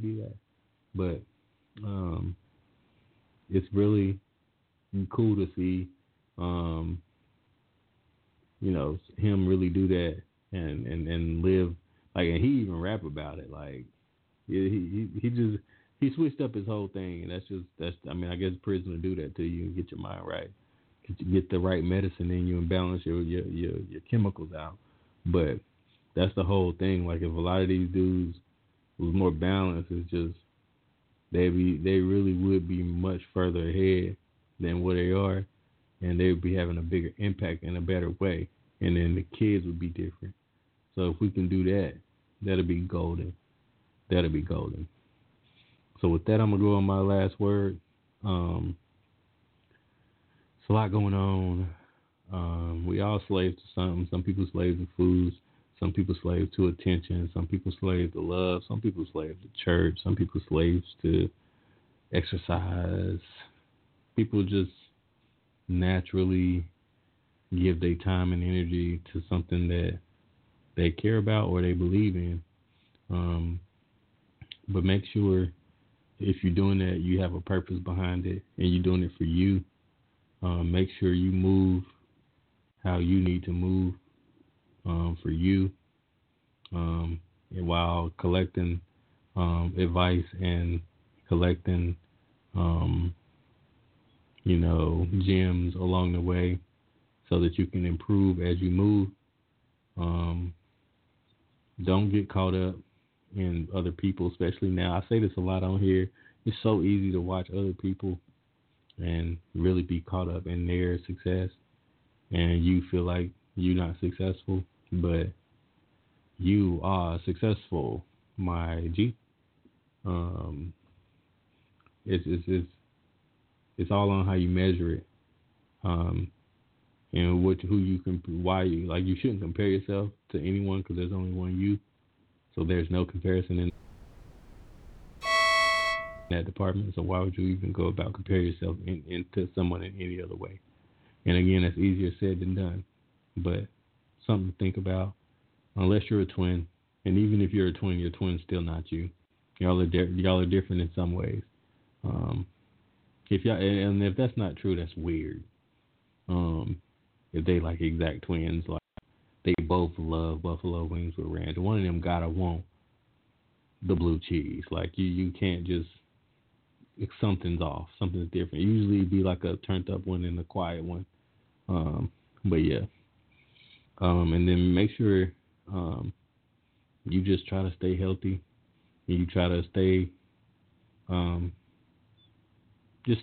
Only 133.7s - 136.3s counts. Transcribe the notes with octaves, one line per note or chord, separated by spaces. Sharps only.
E5 C#6